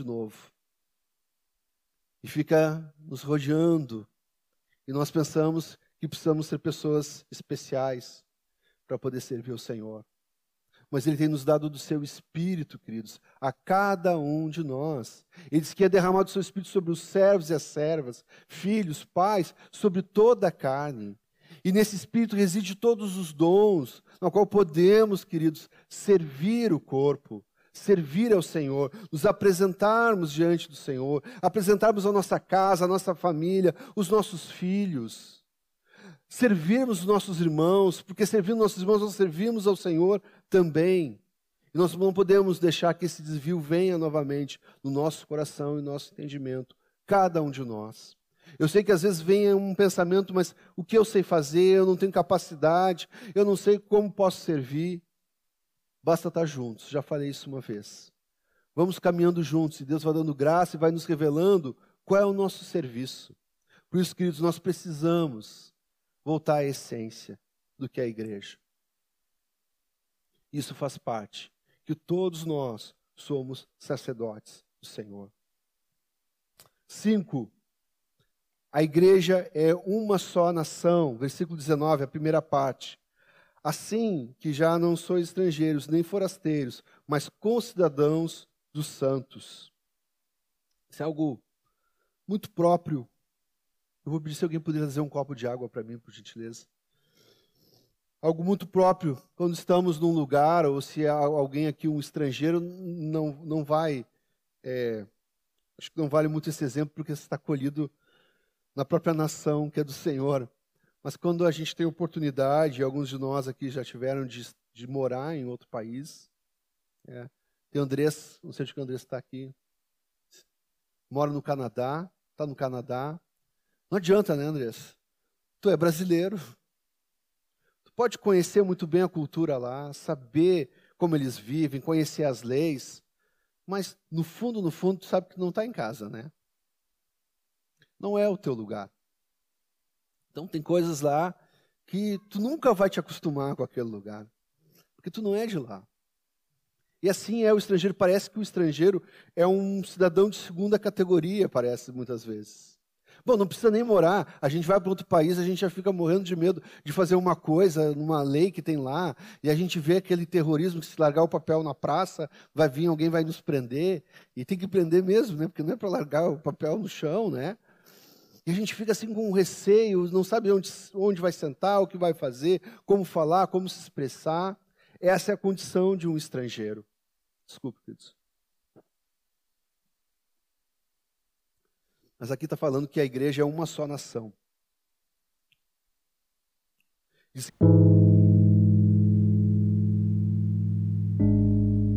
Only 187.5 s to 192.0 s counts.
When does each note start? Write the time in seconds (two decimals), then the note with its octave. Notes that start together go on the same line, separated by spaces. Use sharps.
187.61 G#2 E3 G#3
191.20 G#1 G#2 G#3 D4